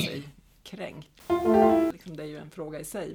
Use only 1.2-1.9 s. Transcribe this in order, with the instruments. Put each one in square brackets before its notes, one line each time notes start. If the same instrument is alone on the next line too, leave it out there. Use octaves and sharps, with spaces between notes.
[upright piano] F4
[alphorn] A3 [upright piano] F4
[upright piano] G4
F4
E4